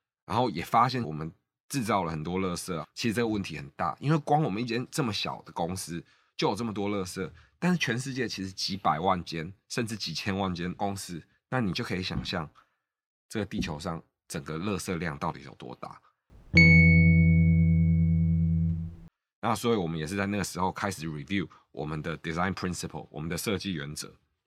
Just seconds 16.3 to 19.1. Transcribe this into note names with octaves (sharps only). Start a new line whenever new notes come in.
F2 E3 C#7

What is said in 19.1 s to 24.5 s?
那所以我们也是在那个时候开始 review 我们的 design principle，我们的设计原则，